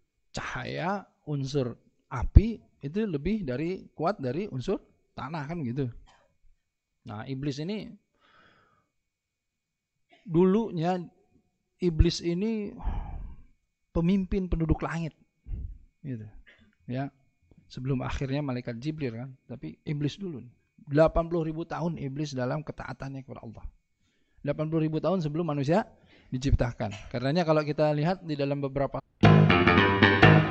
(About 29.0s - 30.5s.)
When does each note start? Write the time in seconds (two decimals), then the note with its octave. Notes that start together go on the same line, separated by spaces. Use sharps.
29.23 G#1 G#2
29.49 F2
29.67 F2
29.77 G2
30.02 G2
30.22 G#1 G#2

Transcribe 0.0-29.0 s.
cahaya, unsur api itu lebih dari kuat dari unsur tanah kan gitu. Nah, iblis ini dulunya iblis ini pemimpin penduduk langit. Gitu. Ya sebelum akhirnya malaikat Jibril kan tapi iblis dulu 80 ribu tahun iblis dalam ketaatannya kepada Allah. 80 ribu tahun sebelum manusia diciptakan. Karenanya kalau kita lihat di dalam beberapa